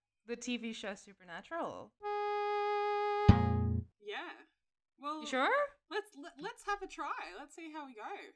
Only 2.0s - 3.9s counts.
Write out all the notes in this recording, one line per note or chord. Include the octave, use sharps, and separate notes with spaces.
G#4
F2 A#2 G#3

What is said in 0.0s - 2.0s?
the TV show Supernatural?